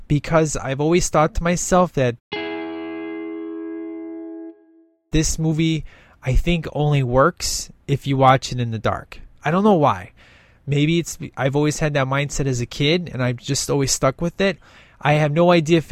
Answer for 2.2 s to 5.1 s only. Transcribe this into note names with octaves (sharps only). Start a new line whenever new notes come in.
E4 G#4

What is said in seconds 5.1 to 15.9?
this movie, I think, only works if you watch it in the dark. I don't know why. Maybe it's I've always had that mindset as a kid and I've just always stuck with it. I have no idea if